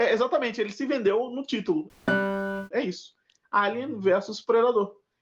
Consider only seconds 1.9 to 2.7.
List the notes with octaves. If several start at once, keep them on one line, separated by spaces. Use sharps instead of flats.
G3 F#6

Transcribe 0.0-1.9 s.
É, exatamente, ele se vendeu no título.